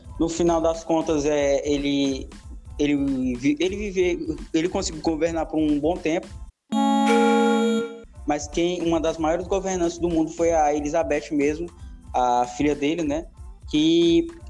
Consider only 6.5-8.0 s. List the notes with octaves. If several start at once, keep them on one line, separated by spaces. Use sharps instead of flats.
A3 C#4
A#4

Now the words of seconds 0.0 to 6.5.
No final das contas, é ele ele ele vive, ele conseguiu governar por um bom tempo,